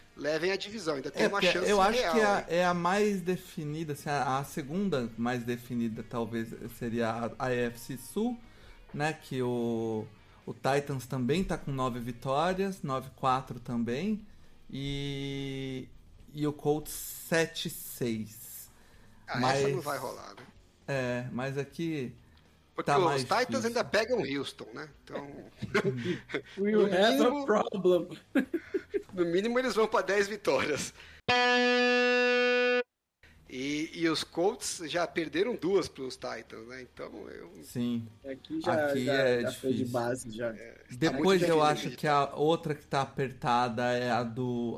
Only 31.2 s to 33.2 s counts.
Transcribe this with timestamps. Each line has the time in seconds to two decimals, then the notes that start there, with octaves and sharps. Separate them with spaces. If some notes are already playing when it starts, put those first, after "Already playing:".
31.29 B4 F#5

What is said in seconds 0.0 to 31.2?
Levem a divisão. Ainda tem É, uma chance eu acho real. que a- né? é a mais definida, assim, a, a segunda mais definida talvez seria a, a AFC Sul, né? Que o, o Titans também tá com nove vitórias, 9-4 também, e, e o Colts 7-6. Ah, mas- essa não vai rolar, né? É, mas aqui Porque tá os mais Titans difícil. ainda pegam Houston, né? Então, We have mínimo- a problem. no mínimo eles vão para 10 vitórias.